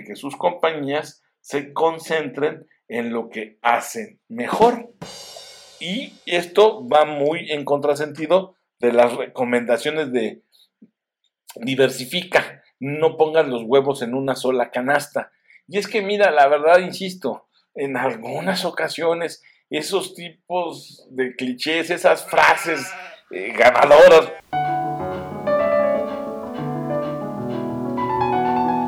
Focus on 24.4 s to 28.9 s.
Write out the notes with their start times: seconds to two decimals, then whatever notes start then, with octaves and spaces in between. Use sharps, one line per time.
24.53 D3 F#5
24.68 E4
24.84 D3
25.00 F#2
25.16 F#2
25.32 G#3
25.47 C#4 D5
25.59 G#3 E5
25.72 D5
25.79 C#4 C#5
25.94 A3 D5
26.10 C#4
26.27 A3
26.43 B3
26.58 D3
26.74 E4
26.90 D4 D5
27.06 D3
27.21 G#3
27.38 B2
27.53 E4
27.70 B2
27.85 C#4
27.97 B2 B5
28.09 A5
28.17 B2 G#5
28.32 E3 F#5
28.45 A5
28.48 B3
28.56 A5
28.64 E3 G#5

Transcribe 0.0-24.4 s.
que sus compañías se concentren en lo que hacen mejor. Y esto va muy en contrasentido de las recomendaciones de diversifica, no pongan los huevos en una sola canasta. Y es que mira, la verdad, insisto, en algunas ocasiones esos tipos de clichés, esas frases eh, ganadoras